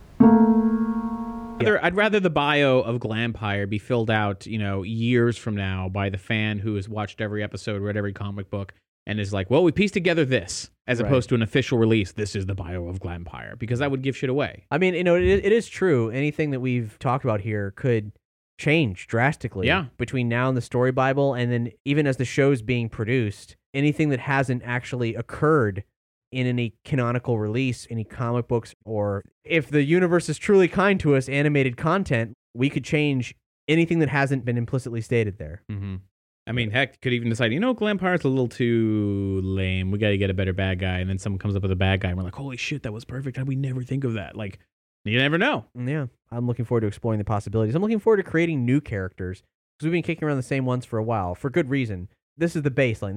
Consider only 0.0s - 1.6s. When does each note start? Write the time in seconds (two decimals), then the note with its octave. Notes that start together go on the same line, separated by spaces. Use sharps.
0.20 A3 A#3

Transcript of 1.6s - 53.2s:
rather I'd rather the bio of Glampire be filled out, you know, years from now by the fan who has watched every episode, read every comic book, and is like, well, we pieced together this, as Right. opposed to an official release. This is the bio of Glampire because that would give shit away. I mean, you know, it, it is true. Anything that we've talked about here could change drastically. Yeah. Between now and the story Bible, and then even as the show's being produced, anything that hasn't actually occurred in any canonical release, any comic books, or if the universe is truly kind to us, animated content, we could change anything that hasn't been implicitly stated there. Mm-hmm. I mean, heck, could even decide, you know, Glampire's a little too lame. We got to get a better bad guy, and then someone comes up with a bad guy, and we're like, holy shit, that was perfect. How we never think of that? Like, you never know. Mm, yeah, I'm looking forward to exploring the possibilities. I'm looking forward to creating new characters because we've been kicking around the same ones for a while for good reason. This is the baseline.